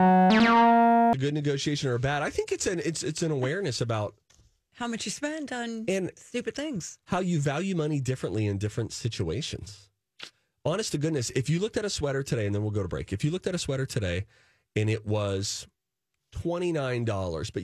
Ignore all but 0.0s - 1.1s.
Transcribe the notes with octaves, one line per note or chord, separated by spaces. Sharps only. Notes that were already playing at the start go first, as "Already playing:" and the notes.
Already playing: F#3
A3
A#3